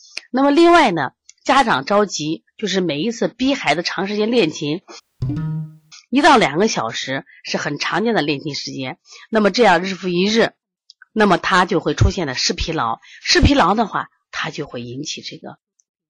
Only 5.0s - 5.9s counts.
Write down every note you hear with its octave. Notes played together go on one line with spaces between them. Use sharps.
B2
D4
D#3